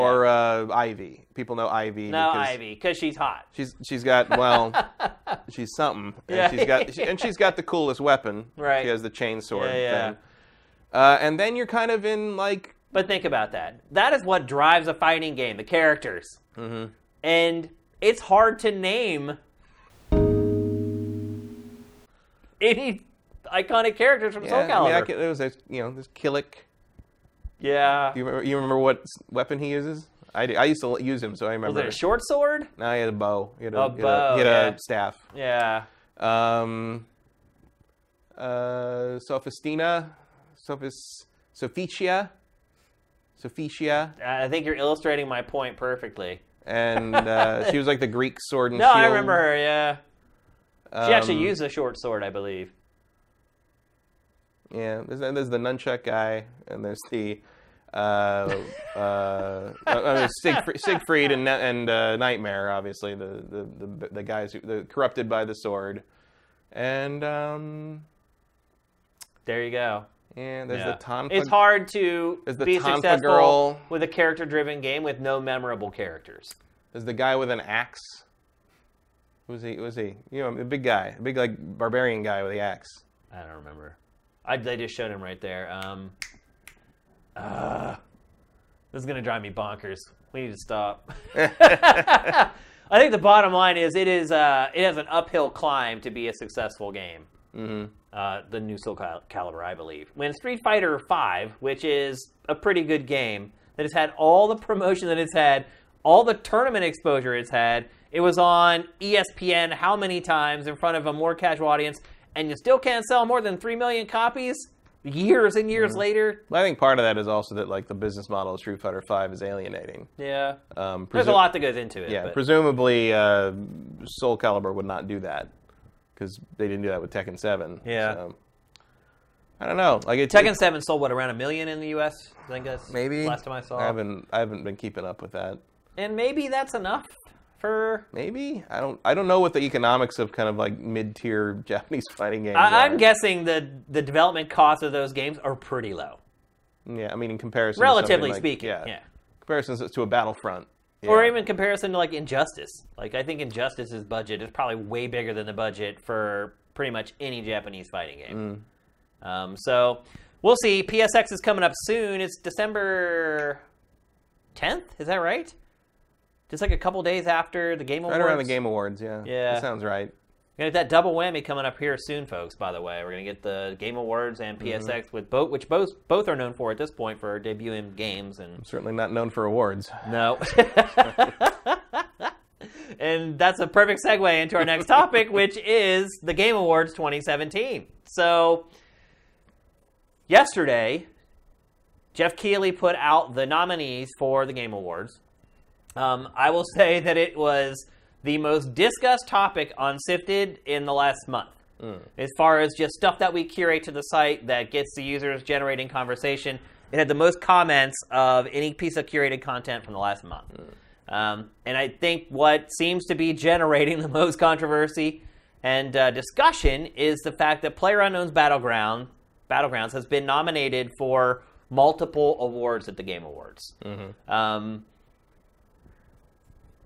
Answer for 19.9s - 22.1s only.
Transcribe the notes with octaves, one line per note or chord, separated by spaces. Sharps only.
G#2 A#3 B3 D#4 G#4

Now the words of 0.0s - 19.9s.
or uh, Ivy. People know Ivy. no because Ivy because she's hot. She's she's got well, she's something. And Yeah. she's got she, and she's got the coolest weapon. Right. She has the chainsaw Yeah, yeah. thing. Uh, and then you're kind of in like But think about that. That is what drives a fighting game, the characters. Mm-hmm. And it's hard to name